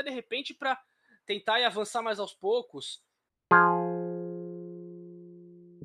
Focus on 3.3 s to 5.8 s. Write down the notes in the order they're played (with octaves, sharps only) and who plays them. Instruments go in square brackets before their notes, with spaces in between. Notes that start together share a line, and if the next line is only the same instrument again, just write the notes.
[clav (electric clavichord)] F3 G#4